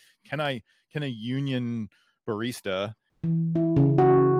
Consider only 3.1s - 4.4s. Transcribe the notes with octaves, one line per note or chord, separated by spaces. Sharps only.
E3
E4
C#3
F#4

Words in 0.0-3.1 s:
can I can a union barista